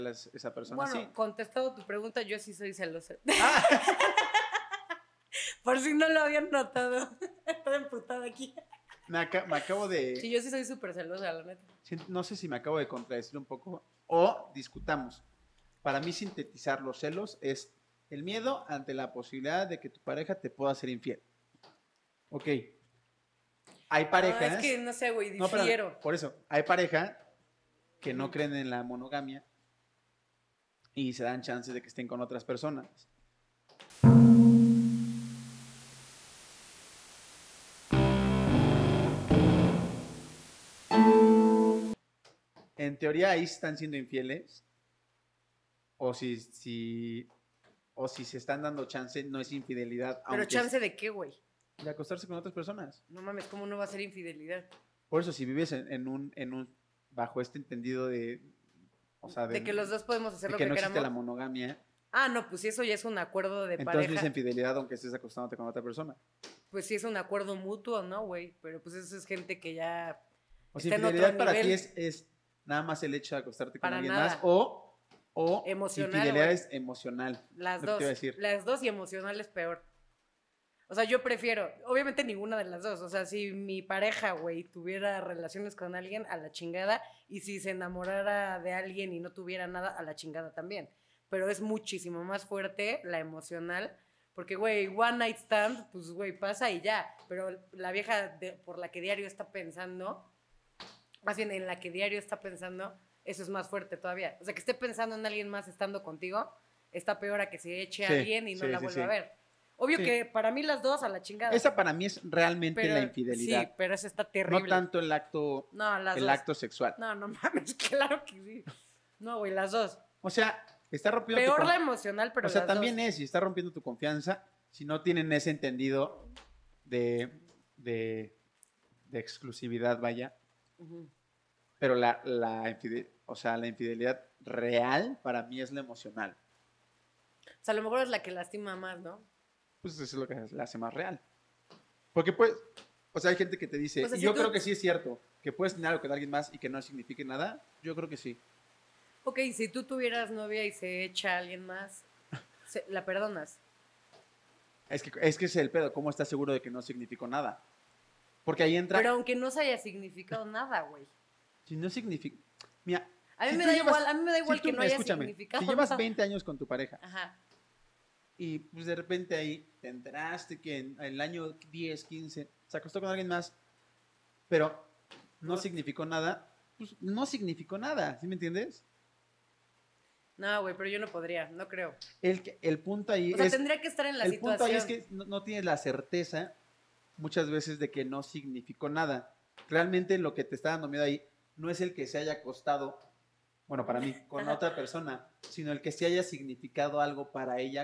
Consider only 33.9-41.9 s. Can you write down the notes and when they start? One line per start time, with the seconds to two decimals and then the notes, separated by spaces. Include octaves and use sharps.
34.04 C3 A3 A#3
37.93 C2
38.47 G1 B2
39.30 A#1 F2 B2 D#3
40.91 A3 A#3 E4 A4 B4 A5